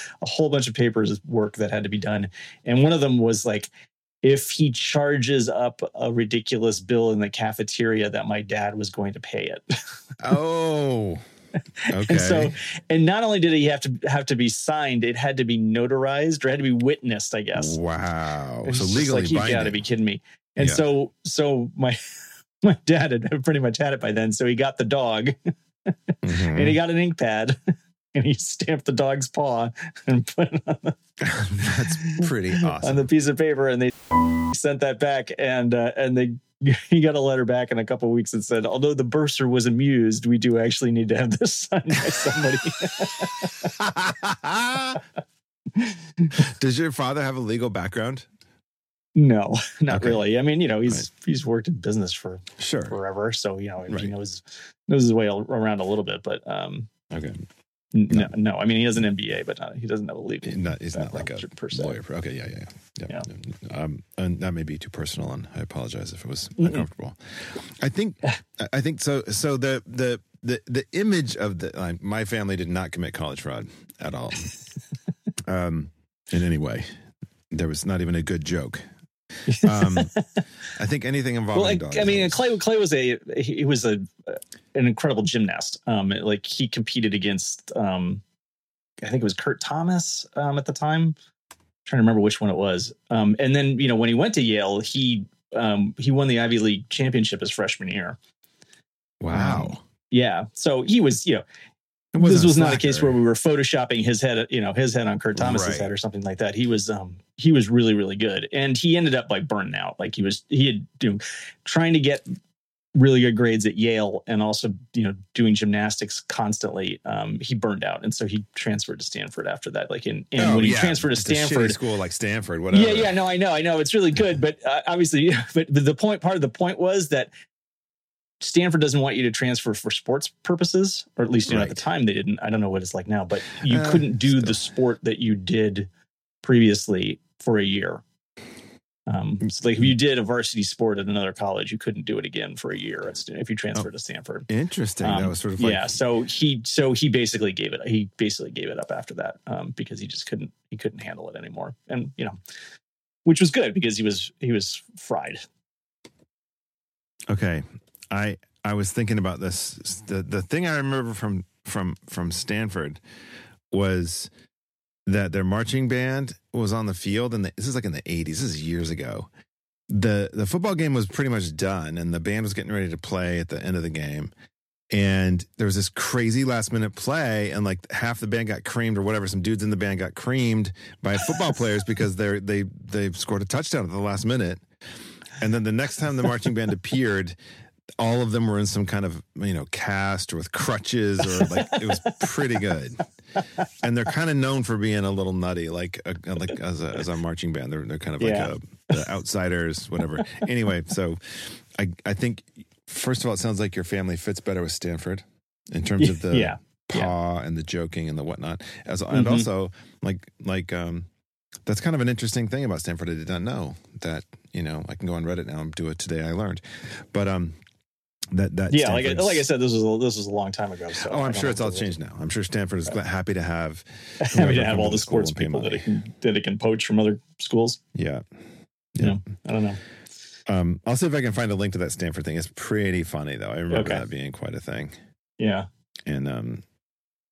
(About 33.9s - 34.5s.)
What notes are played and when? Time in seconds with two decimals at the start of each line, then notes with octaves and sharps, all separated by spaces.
34.11 E2 B5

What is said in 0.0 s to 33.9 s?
a whole bunch of papers work that had to be done, and one of them was like if he charges up a ridiculous bill in the cafeteria that my dad was going to pay it. Oh. Okay. And so and not only did he have to have to be signed, it had to be notarized or had to be witnessed, I guess. wow. So legally like, you gotta be kidding me. And Yeah. so so my my dad had pretty much had it by then. So he got the dog Mhm. and he got an ink pad and he stamped the dog's paw and put it on the That's pretty awesome on the piece of paper and they